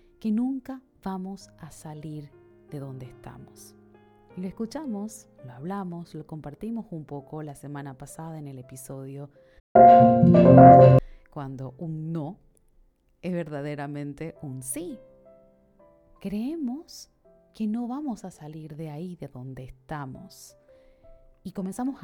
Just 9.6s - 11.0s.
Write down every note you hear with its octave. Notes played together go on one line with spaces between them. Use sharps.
A#3 C5 F5
A#2
F3
D5
C3 C5
C5 F5
C3 D5
C5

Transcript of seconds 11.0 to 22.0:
cuando un no es verdaderamente un sí. Creemos que no vamos a salir de ahí, de donde estamos. Y comenzamos